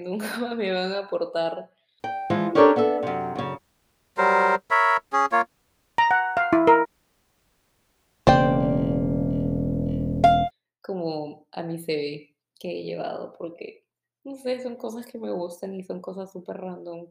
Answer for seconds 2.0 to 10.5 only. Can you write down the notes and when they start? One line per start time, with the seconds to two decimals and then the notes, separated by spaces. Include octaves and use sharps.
2.04 G5
2.30 E3 F3 G#3
2.55 C#4 D4 G4 A4 A#4 C#5
2.76 B3 D4 A4 E5
3.03 F#2 C3
3.36 F#2 C#3
4.18 F#3 G3 A#4 C5
4.71 A#4 C#5 E5 B5
5.13 C#4 G#4
5.32 A#3 F4 C#5
5.98 A#5
6.11 F#5
6.37 F5
6.53 E4
6.67 A#4
8.27 E1 C#3 A#3 C5 D5 G5
10.24 F5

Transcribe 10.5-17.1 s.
como a mi CV que he llevado, porque, no sé, son cosas que me gustan y son cosas súper random